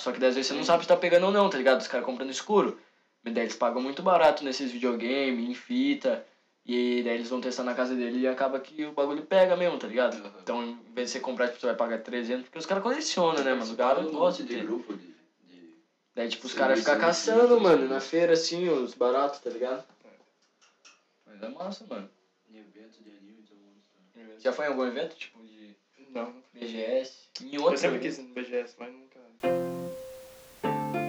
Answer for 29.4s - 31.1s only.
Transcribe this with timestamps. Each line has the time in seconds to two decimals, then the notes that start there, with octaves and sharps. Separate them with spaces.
29.43 C2 C3 F3 C4 F4 C5
30.63 G2 D3 A3 C4 G4 A4
30.94 F4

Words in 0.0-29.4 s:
Só que daí, às vezes você não sabe se tá pegando ou não, tá ligado? Os caras comprando escuro. Mas daí eles pagam muito barato nesses videogames, em fita. E daí eles vão testar na casa dele e acaba que o bagulho pega mesmo, tá ligado? Uhum. Então, em vez de você comprar, tipo, você vai pagar 300, porque os caras colecionam, né, mano? O cara Participava de um gosta de de grupo de... de... Daí, tipo, os caras ficam caçando, sim, mano, sim. na feira, assim, os baratos, tá ligado? Mas é massa, mano. de evento de anime, então... monstro. Já foi em algum evento, tipo, de Não, BGS? Em outro eu sempre quis ir no BGS, mas nunca.